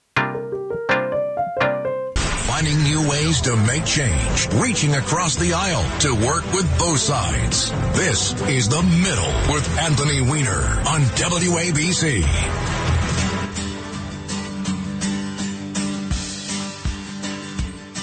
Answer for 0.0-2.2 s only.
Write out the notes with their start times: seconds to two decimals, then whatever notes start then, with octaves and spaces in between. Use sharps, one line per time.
0.16 C3 G3 A#3 D4 F4 A#4
0.34 A#4
0.52 G4
0.70 A#4
0.89 C3 G3 A#3 D4 F4 C5
1.12 D5
1.37 F5
1.57 C5
1.61 C3 G3 A#3 D4 F4 D5
1.85 C5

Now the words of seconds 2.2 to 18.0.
Finding new ways to make change. Reaching across the aisle to work with both sides. This is The Middle with Anthony Weiner on WABC.